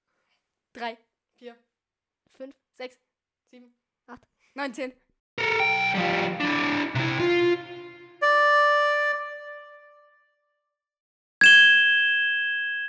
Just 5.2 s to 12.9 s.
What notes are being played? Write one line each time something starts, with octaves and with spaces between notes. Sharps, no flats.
A4 A#4
B1 G5
F3 G3
D4 E4
C3 E4
F4
D5
G#6 E7 G7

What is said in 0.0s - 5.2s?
drei, vier, fünf, sechs, sieben, acht, neun, zehn,